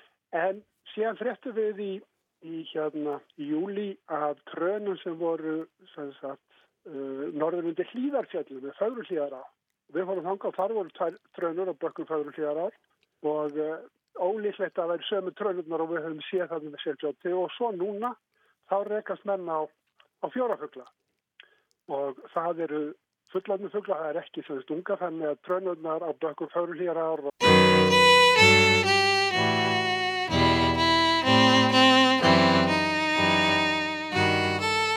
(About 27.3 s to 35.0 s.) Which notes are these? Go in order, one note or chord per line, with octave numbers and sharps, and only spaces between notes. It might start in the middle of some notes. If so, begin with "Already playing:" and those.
F#2 D#3 F#3 B4
B4
G2 F#3 A4
G4
A2 E3 G3 F#4
E2 B2 G3 E4
E4
A2 G3 C4
C4
F#2 E3 G3 C4
D#4
F#2 E3 G3
G2 D#3 G3 F#4
A4